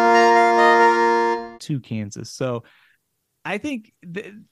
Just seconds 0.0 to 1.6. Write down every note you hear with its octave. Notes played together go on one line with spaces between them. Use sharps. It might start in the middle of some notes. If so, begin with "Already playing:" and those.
Already playing: A#3 F4
A#5
F5
D#5
A#4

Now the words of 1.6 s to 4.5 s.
to Kansas. So I think the,